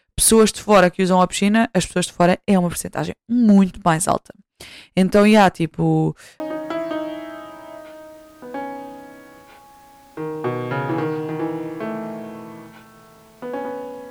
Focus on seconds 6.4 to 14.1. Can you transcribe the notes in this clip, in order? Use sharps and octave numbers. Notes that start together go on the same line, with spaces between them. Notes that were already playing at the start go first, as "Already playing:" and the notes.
Already playing: C#4 D#4
D#4
E4
D#4
B3
C#4
D#3
B2
C#3
E3
D#3
D#3
E3
A3
B3
C#4
B3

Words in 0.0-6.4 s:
pessoas de fora que usam a piscina, as pessoas de fora é uma percentagem muito mais alta. Então, já, yeah, tipo,